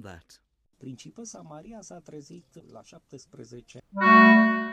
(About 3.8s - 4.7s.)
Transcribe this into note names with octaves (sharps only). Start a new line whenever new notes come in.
G3 A3 F#4